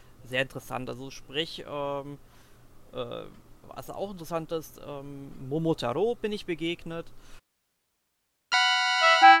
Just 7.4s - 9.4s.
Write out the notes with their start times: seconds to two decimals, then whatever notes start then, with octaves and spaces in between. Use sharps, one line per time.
8.52 F#5 B5 F6
9.02 E5
9.22 E4 G5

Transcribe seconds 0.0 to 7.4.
sehr interessant. Also sprich, ähm, äh, was auch interessant ist, ähm, Momotaro bin ich begegnet.